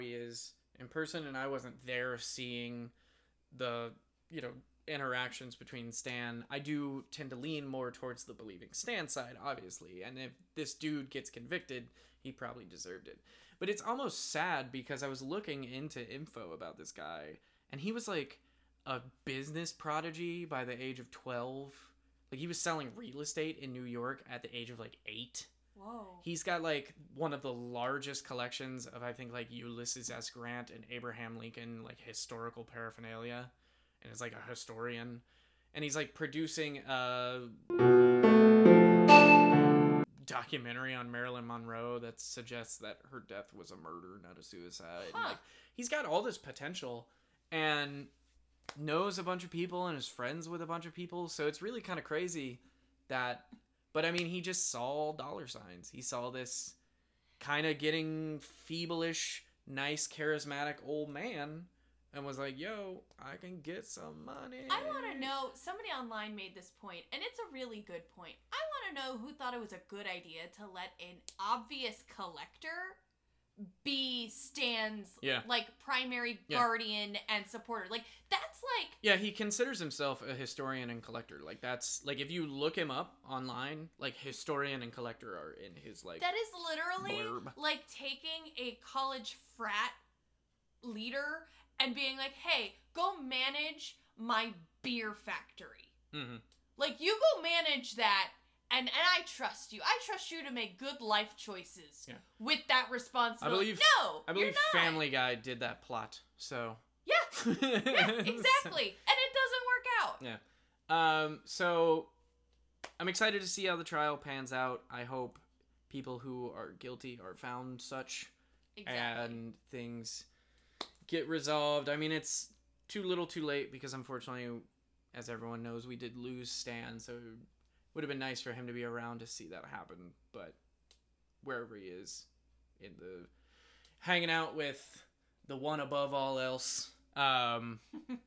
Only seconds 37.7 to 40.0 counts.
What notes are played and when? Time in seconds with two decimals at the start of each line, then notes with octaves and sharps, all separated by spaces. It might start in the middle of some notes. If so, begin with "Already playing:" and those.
Already playing: F4
37.79 B2
38.23 A3
38.65 F3
39.08 D4 A5
39.52 D3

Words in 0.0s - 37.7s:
he is in person, and I wasn't there seeing the you know interactions between Stan. I do tend to lean more towards the believing Stan side, obviously, and if this dude gets convicted, he probably deserved it. But it's almost sad because I was looking into info about this guy, and he was like a business prodigy by the age of 12. Like he was selling real estate in New York at the age of like 8. Whoa. He's got like one of the largest collections of I think like Ulysses S. Grant and Abraham Lincoln like historical paraphernalia and is like a historian and he's like producing a